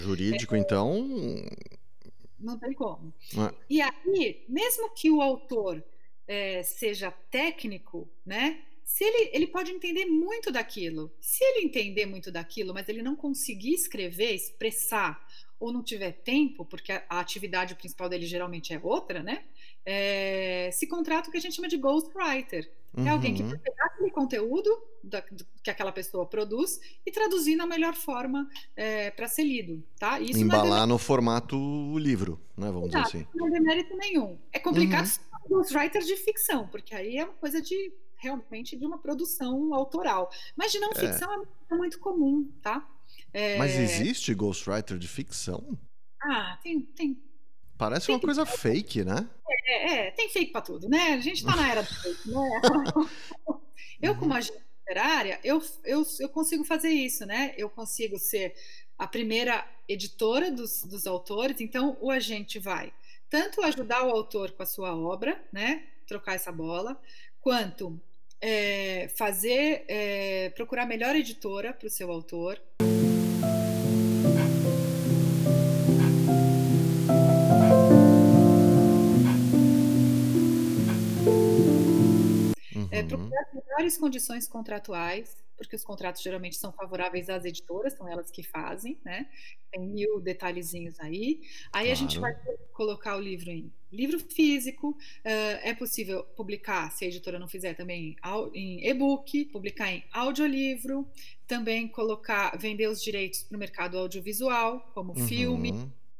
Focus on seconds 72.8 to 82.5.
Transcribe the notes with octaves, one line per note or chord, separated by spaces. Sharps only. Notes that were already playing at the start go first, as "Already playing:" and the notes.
Already playing: A2 F3 A4
A2 F3
A2 F3 E5
A2 F3
C3 E3 D5
C3 E3 C5
C3 E3
C3 E3 D5
C3 E3
C3 E3 F5
C3 E3
C3 E3 E5
E5
A2 F3 F5
E5
C5
A2 F3 D4
A2 F3
A2 F3
B2
B2 D4
B2
B2 E4
A2 F3
A2 F3 F4
A4
G4
F4
A2 F3 E4
D4
D4
E4
A2 F3 F4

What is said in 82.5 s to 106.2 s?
é, uhum. é, procurar melhores condições contratuais, porque os contratos geralmente são favoráveis às editoras, são elas que fazem, né? Tem mil detalhezinhos aí. Aí claro. a gente vai colocar o livro em livro físico, uh, é possível publicar, se a editora não fizer também, em e-book, publicar em audiolivro, também colocar, vender os direitos para o mercado audiovisual, como uhum. filme,